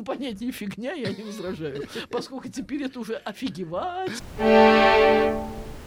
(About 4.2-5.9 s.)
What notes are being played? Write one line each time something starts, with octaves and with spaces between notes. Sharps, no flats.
A3 D4 G4